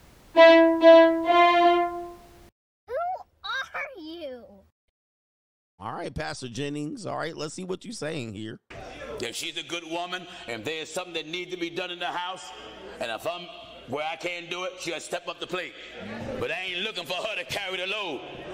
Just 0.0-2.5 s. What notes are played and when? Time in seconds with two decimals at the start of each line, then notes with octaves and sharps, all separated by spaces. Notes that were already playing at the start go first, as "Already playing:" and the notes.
0.36 E4
0.81 E4
1.27 F4